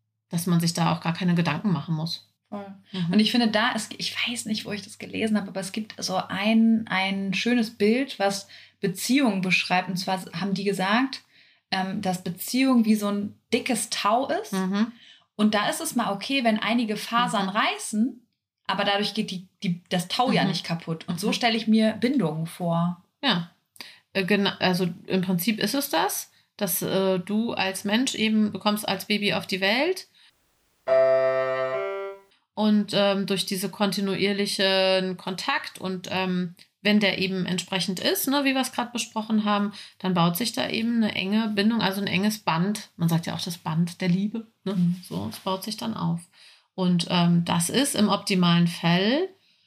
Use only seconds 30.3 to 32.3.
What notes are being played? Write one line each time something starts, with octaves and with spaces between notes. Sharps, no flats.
C3 E5
G3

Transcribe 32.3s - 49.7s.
und ähm, durch diese kontinuierlichen Kontakt und ähm, wenn der eben entsprechend ist, ne, wie wir es gerade besprochen haben, dann baut sich da eben eine enge Bindung, also ein enges Band. Man sagt ja auch das Band der Liebe. Ne? Mhm. So, es baut sich dann auf. Und ähm, das ist im optimalen Fall